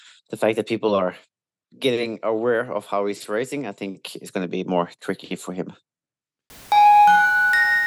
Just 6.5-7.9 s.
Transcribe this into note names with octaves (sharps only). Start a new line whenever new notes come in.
G#5
F#6
A#6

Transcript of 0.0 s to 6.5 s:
the fact that people are getting aware of how he's racing, I think is going to be more tricky for him.